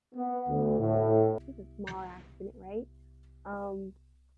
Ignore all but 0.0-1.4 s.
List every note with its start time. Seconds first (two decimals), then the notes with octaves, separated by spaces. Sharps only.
0.15 B3
0.48 D2
0.80 A2